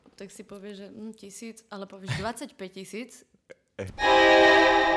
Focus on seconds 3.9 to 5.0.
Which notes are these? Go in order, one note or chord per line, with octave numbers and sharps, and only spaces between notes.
E4 G4 C5 D#5 G#5 A#6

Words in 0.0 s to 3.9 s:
tak si povieš, že hm, tisíc, ale povieš 25 tisíc, Hey.